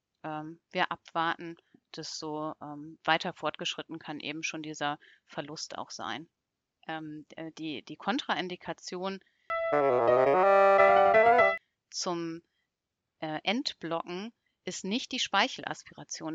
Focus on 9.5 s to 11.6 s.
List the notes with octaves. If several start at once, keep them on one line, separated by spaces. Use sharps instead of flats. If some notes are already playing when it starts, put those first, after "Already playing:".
Already playing: E5
D3
C#3
B2
A#2
B2 D#5
C3
C#3
F#3
G3
G3 E5
F5
F#5
F5
A3 E5
A#3
F5
B3
G3 E5